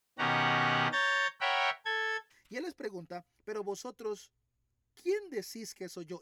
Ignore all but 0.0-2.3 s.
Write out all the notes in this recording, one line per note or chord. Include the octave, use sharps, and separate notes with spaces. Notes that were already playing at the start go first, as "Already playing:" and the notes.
B2 D#3 C#4 G4 F#5 A#5
C#5 A#5 G6 A6
A#4 C#5 E5 F#5 G5 B5
A4 G#6